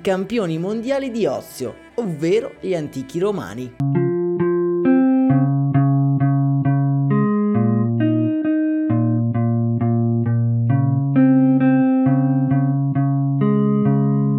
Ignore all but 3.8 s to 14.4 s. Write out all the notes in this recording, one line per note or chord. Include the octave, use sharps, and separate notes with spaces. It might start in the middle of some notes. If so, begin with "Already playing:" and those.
Already playing: C#3
F3
F3
C4
C#3
C#3
C#3
C#3
G#3
A#2
D#4
D#4
A#2
A#2
A#2
A#2
C#3
C4
C4
C#3
C#3
C#3
G#3
C#3